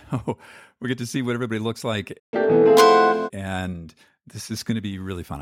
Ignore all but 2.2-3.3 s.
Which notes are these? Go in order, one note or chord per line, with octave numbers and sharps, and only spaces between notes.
C3 A3 A#3 D4 G4 A4
B2 E3 B3
F3 A3 C4 G#4
E4 C5 D5 F#5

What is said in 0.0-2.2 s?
So we get to see what everybody looks like.